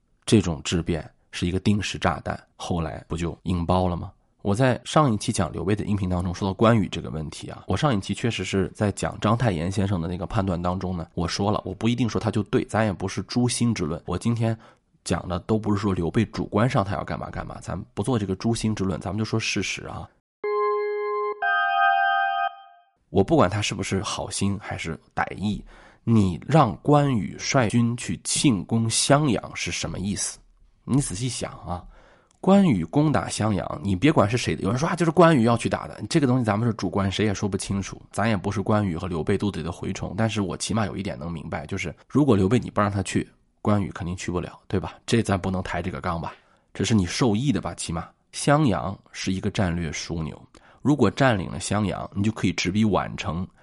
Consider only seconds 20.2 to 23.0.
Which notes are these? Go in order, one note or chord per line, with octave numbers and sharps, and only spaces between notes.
G#4 C6
F5 G5 D#6 G6